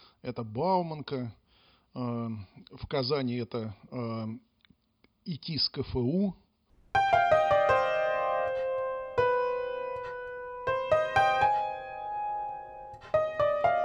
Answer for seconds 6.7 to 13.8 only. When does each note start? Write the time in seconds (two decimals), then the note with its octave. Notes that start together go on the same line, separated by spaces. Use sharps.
6.95 G5
7.13 F5
7.31 D#5
7.51 D5
7.69 C5
9.18 B4
10.67 C5
10.92 D#5
11.16 G5
11.41 G#5
13.14 D#5
13.40 D5
13.64 F5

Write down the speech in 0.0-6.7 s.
это Бауманка, а, в Казани это ИТИС КФУ,